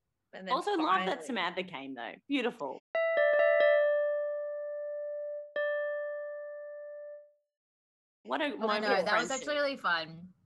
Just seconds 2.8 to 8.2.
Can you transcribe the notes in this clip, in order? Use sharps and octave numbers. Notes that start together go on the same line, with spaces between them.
E5
D5
D5
E5
D5
D5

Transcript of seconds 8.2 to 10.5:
What a I wonderful know that was actually really fun.